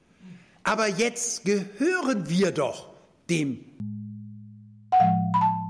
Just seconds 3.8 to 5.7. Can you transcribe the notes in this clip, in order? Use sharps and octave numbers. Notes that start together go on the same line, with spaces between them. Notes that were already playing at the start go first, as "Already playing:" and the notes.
Already playing: A2 G#3
F#5
A2 F3 G#3 F5
B5
A5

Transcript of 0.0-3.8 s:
Aber jetzt gehören wir doch dem